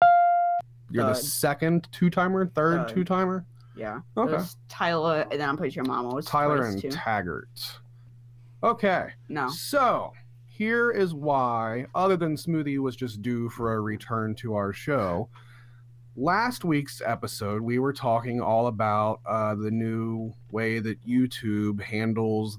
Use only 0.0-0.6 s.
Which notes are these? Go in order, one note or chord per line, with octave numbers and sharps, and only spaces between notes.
F5